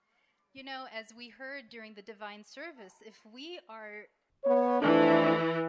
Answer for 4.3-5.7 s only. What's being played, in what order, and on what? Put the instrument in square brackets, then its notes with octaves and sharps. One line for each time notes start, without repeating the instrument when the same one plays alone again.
[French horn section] B3 C#5
[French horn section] F2 A3 D4 [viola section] E3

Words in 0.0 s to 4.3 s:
You know, as we heard during the divine service, if we are